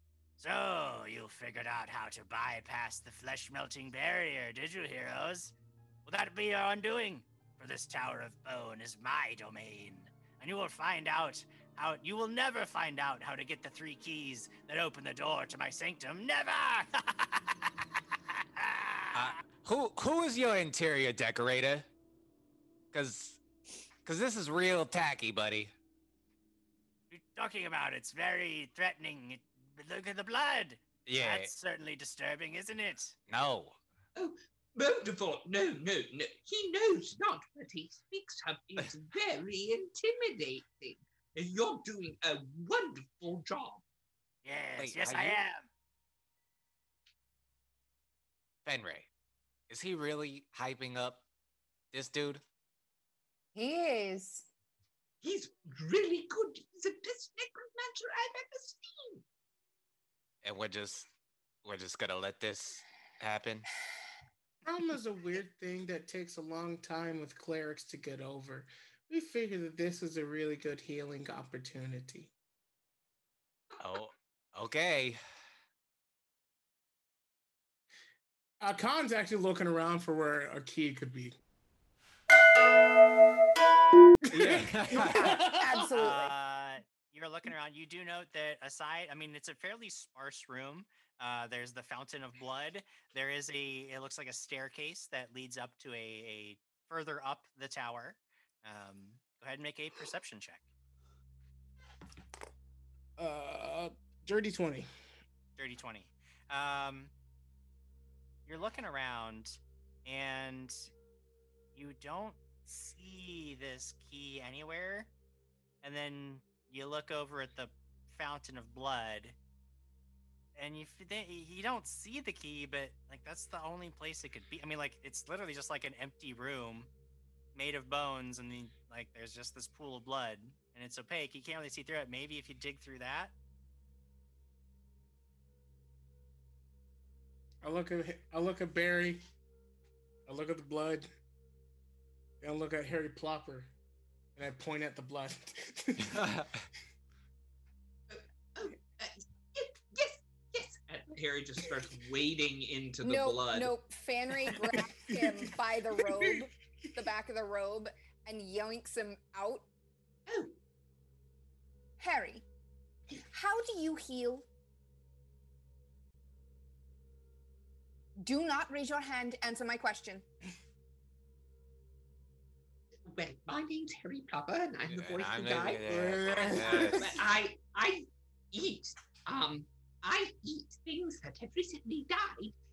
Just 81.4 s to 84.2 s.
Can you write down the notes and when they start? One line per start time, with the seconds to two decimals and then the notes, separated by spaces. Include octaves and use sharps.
82.30 E5 F#5 F#6 C7
82.55 A3 B3 A4
83.56 E4 B4
83.93 F4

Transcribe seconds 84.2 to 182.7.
Absolutely. Uh, you're looking around. You do note that aside, I mean, it's a fairly sparse room. Uh, there's the fountain of blood. There is a, it looks like a staircase that leads up to a, a further up the tower. Um, go ahead and make a perception check. Uh, dirty 20. Dirty 20. Um, you're looking around and you don't see this key anywhere. And then you look over at the fountain of blood and you you don't see the key but like that's the only place it could be i mean like it's literally just like an empty room made of bones and then like there's just this pool of blood and it's opaque you can't really see through it maybe if you dig through that I look at I look at Barry. I look at the blood. And I look at Harry Plopper. And I point at the blood. Yes, yes, yes. Harry just starts wading into the nope, blood. nope. Fanray grabs him by the robe, the back of the robe, and yanks him out. Oh, Harry, how do you heal? Do not raise your hand. Answer my question. well, my name's Harry Plopper, and I'm the And voice I'm of the- guy. But. I, I eat. Um, I eat things that have recently died.